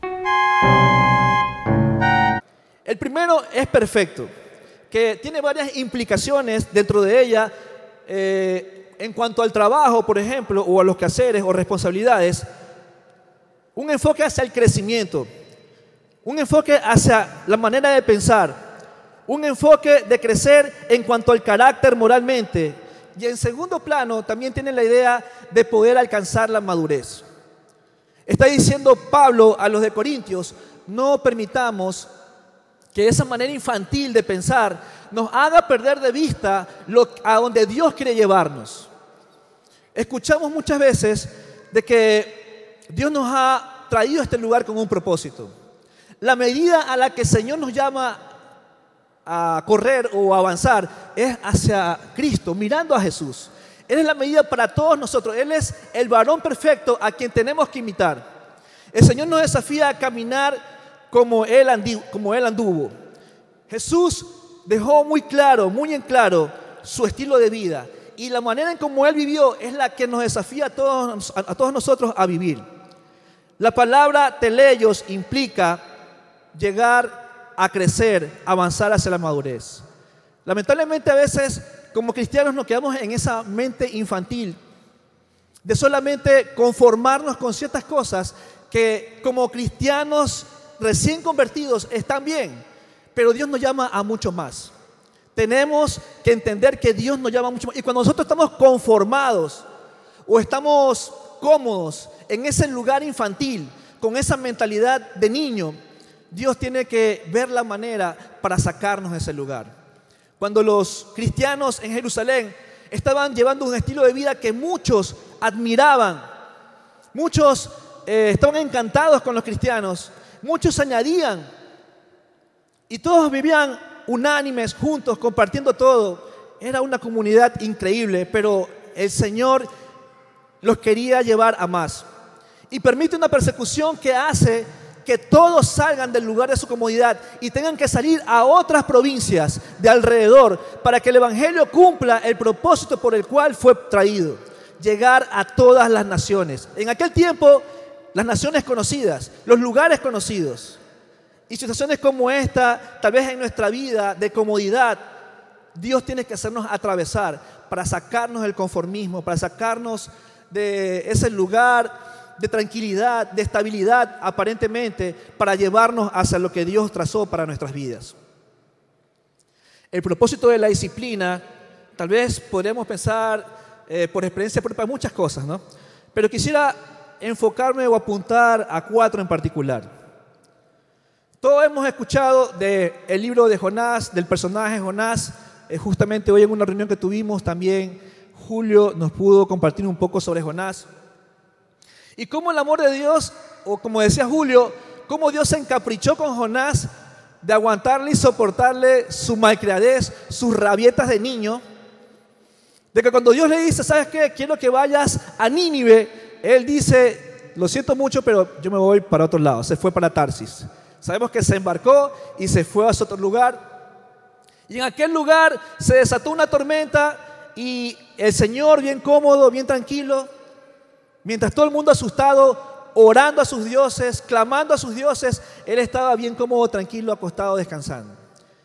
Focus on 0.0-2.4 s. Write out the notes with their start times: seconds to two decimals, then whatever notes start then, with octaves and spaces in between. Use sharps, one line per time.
0.03 F#4
0.25 G#5 C6
0.62 B1 C3 G3
1.66 C#2 A2
2.01 F#5 G5 A#5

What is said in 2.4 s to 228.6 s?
El primero es perfecto, que tiene varias implicaciones dentro de ella eh, en cuanto al trabajo, por ejemplo, o a los quehaceres o responsabilidades. Un enfoque hacia el crecimiento, un enfoque hacia la manera de pensar, un enfoque de crecer en cuanto al carácter moralmente. Y en segundo plano también tiene la idea de poder alcanzar la madurez. Está diciendo Pablo a los de Corintios, no permitamos que esa manera infantil de pensar nos haga perder de vista lo, a donde Dios quiere llevarnos. Escuchamos muchas veces de que Dios nos ha traído a este lugar con un propósito. La medida a la que el Señor nos llama a correr o avanzar es hacia Cristo, mirando a Jesús. Él es la medida para todos nosotros. Él es el varón perfecto a quien tenemos que imitar. El Señor nos desafía a caminar como Él, anduvo. Jesús dejó muy claro, muy en claro su estilo de vida. Y la manera en cómo Él vivió es la que nos desafía a todos, a todos nosotros a vivir. La palabra teleios implica llegar a crecer, avanzar hacia la madurez. Lamentablemente a veces como cristianos nos quedamos en esa mente infantil de solamente conformarnos con ciertas cosas que como cristianos recién convertidos están bien, pero Dios nos llama a mucho más. Tenemos que entender que Dios nos llama mucho más. Y cuando nosotros estamos conformados o estamos cómodos en ese lugar infantil, con esa mentalidad de niño, Dios tiene que ver la manera para sacarnos de ese lugar. Cuando los cristianos en Jerusalén estaban llevando un estilo de vida que muchos admiraban, muchos eh, estaban encantados con los cristianos, muchos añadían y todos vivían unánimes, juntos, compartiendo todo. Era una comunidad increíble, pero el Señor los quería llevar a más. Y permite una persecución que hace que todos salgan del lugar de su comodidad y tengan que salir a otras provincias de alrededor para que el Evangelio cumpla el propósito por el cual fue traído, llegar a todas las naciones. En aquel tiempo, las naciones conocidas, los lugares conocidos. Y situaciones como esta, tal vez en nuestra vida de comodidad, Dios tiene que hacernos atravesar para sacarnos del conformismo, para sacarnos de ese lugar de tranquilidad, de estabilidad aparentemente para llevarnos hacia lo que Dios trazó para nuestras vidas. El propósito de la disciplina, tal vez podríamos pensar eh, por experiencia propia muchas cosas, ¿no? Pero quisiera enfocarme o apuntar a cuatro en particular. Todos hemos escuchado del el libro de Jonás, del personaje Jonás. Eh, justamente hoy en una reunión que tuvimos también, Julio nos pudo compartir un poco sobre Jonás. Y cómo el amor de Dios, o como decía Julio, cómo Dios se encaprichó con Jonás de aguantarle y soportarle su malcriadez, sus rabietas de niño. De que cuando Dios le dice, ¿sabes qué? Quiero que vayas a Nínive, él dice, lo siento mucho, pero yo me voy para otro lado. Se fue para Tarsis. Sabemos que se embarcó y se fue a otro lugar. Y en aquel lugar se desató una tormenta y el Señor, bien cómodo, bien tranquilo, Mientras todo el mundo asustado, orando a sus dioses, clamando a sus dioses, él estaba bien cómodo, tranquilo, acostado, descansando.